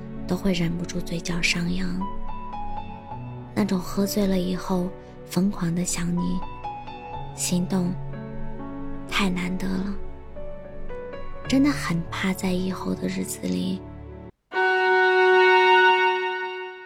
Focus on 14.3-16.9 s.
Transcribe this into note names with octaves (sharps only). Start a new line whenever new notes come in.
F#4 A#5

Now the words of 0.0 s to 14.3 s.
都会忍不住嘴角上扬；那种喝醉了以后疯狂的想你，心动，太难得了。真的很怕在以后的日子里，